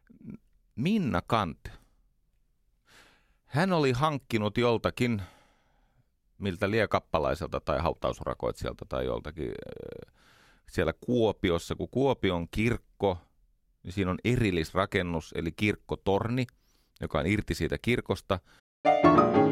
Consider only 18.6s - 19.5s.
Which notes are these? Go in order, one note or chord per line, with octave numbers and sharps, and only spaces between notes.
D5 D#5 F5 F#5
E2 D3 F4 E5 C#6
B1 A#2 G#3 D5 D#6
A2 D#3 C#4 G#4 G5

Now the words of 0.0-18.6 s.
Minna Kant, hän oli hankkinut joltakin, miltä liekappalaiselta tai hautausurakoitsijalta tai joltakin siellä Kuopiossa, kun Kuopion kirkko, niin siinä on erillisrakennus, eli kirkkotorni, joka on irti siitä kirkosta,